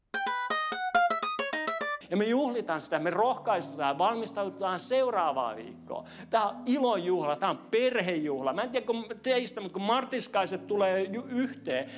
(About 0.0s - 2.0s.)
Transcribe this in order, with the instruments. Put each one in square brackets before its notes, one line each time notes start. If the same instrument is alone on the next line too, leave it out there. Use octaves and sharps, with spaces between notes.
[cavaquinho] G5
B4
D#5
F#5
F5
E5
D#6
C#5
D#4
E5
D5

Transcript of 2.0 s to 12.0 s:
ja me juhlitaan sitä, me rohkaistutaan, valmistaudutaan seuraavaa viikkoa. Tämä on ilojuhla, tämä on perhejuhla. Mä en tiedä kun teistä, mutta kun martiskaiset tulee yhteen,